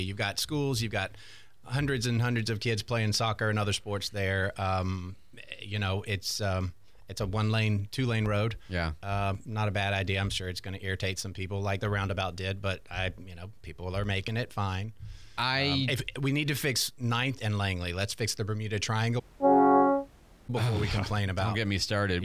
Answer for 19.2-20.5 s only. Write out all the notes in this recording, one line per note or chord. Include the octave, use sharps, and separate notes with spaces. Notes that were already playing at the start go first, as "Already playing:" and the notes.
C#3 F#3 C#4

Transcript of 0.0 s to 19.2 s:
You've got schools, you've got hundreds and hundreds of kids playing soccer and other sports there. Um, you know, it's um, it's a one lane, two lane road. Yeah. Uh, not a bad idea. I'm sure it's going to irritate some people, like the roundabout did. But I, you know, people are making it fine. I Um, if we need to fix Ninth and Langley, let's fix the Bermuda Triangle